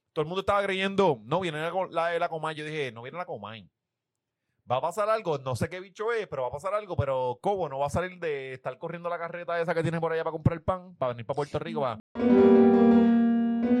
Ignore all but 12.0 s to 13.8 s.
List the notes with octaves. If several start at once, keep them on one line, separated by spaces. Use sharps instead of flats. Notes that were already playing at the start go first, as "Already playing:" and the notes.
A#3
B3
G3
A#3
G3
A#3
A#3
B3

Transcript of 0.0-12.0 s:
Todo el mundo estaba creyendo, no, viene la, la de la Comay. Yo dije, no viene la Comay. Va a pasar algo, no sé qué bicho es, pero va a pasar algo, pero Cobo no va a salir de estar corriendo la carreta esa que tiene por allá para comprar pan, para venir para Puerto Rico, para...